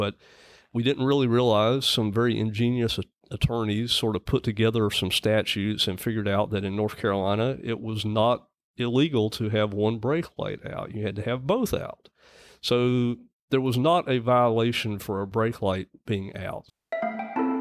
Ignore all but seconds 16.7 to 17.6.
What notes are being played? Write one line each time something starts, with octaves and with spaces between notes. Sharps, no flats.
E5
A3 F5
G5
C4 E4 A4 A5